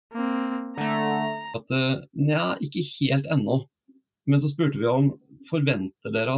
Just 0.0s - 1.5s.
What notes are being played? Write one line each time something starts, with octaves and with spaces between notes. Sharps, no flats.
A#3 C4
D3 A3 A#5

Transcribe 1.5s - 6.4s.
at nja, ikke helt ennå. Men så spurte vi om forventer dere